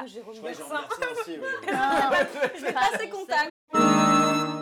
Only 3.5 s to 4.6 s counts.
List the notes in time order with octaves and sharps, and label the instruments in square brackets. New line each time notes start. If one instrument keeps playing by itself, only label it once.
[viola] D#3 D4 [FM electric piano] G#3 A#3 [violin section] D#4 [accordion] E6